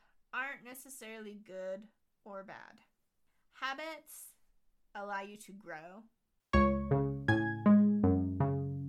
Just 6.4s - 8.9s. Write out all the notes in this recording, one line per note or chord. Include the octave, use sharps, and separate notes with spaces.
C#2 C#5 C#6
C#3
A2 G#5 G#6
G#3
F#2
C#3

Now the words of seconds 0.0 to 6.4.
aren't necessarily good or bad. Habits allow you to grow,